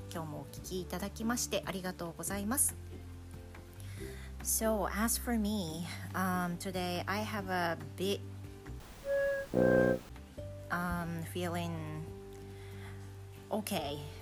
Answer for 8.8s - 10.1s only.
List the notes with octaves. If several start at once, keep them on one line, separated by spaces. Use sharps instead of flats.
C#5
B1 C5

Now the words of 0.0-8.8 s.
今日もお聞きいただきましてありがとうございます So as for me, um, today I have a bit